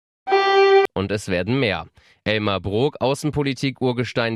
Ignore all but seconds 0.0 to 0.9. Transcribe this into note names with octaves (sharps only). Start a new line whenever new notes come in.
G4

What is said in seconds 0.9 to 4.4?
und es werden mehr. Elmar Brok, Außenpolitik-Urgestein